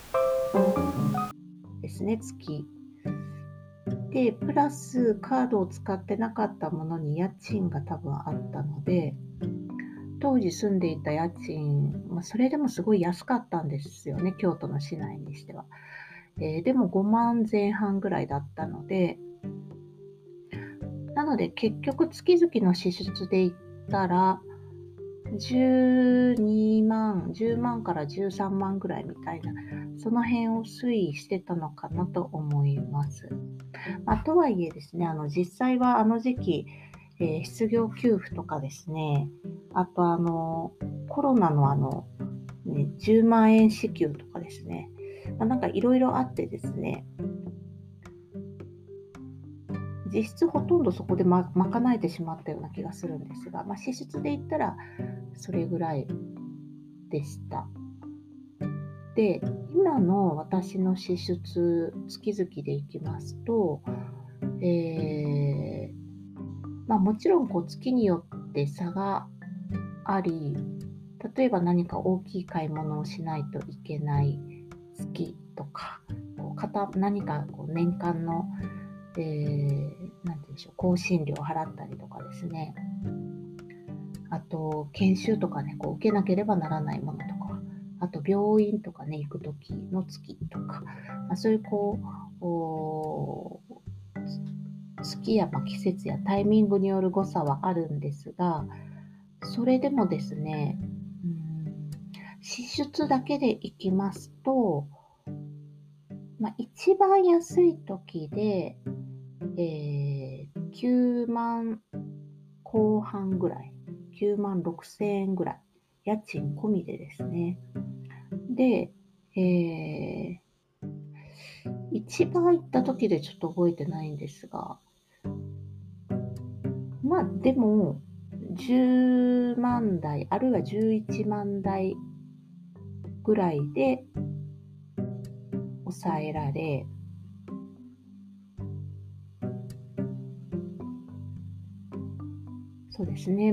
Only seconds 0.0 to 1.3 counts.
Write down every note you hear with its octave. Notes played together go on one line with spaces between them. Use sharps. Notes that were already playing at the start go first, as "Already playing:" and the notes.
C5 E5 D6
F#3 G3 G#4 C5
F2 C#4 D4 G#5 D6
B2 D3 G#3
F#5 D#6